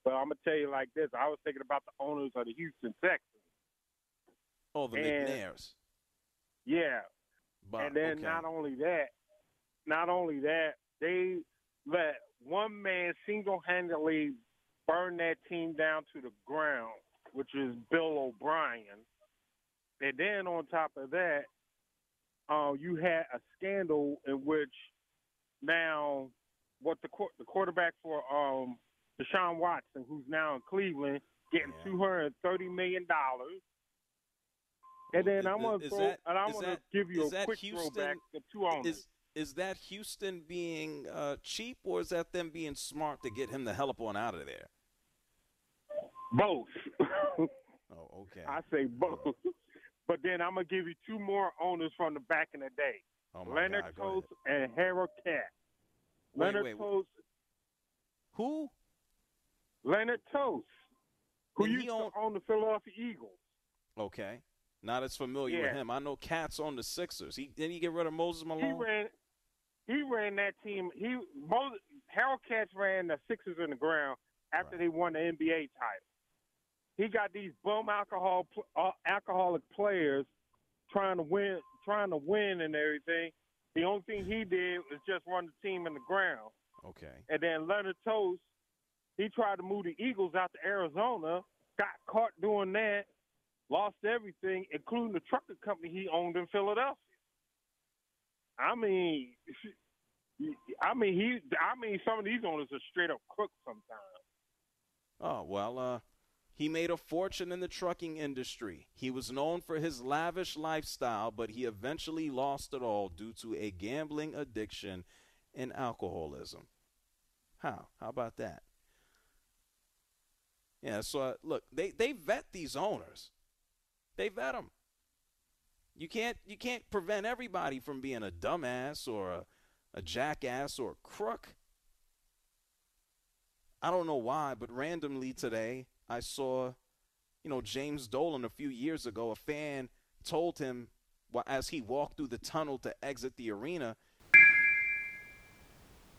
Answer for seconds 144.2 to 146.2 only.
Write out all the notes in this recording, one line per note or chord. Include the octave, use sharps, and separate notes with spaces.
G#6 C7 D7